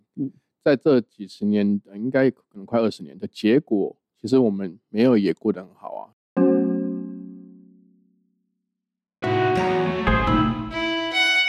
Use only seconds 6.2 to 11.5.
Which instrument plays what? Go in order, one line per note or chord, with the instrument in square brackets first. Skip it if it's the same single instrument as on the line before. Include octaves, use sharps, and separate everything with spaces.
[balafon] F#3 A3 B3 C#4 F#4
[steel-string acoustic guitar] A2 C3 [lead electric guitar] D#4 E5 [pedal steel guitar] F#4
[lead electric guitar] E2 [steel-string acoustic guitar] F#3 C#5 A#5
[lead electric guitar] A3
[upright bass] A1 [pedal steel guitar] G#4 C5
[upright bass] A#2 [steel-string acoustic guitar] D#3 [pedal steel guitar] B5 E6
[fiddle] E4
F#5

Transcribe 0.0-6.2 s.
嗯，在这几十年，应该可能快二十年的结果，其实我们没有也过得很好啊。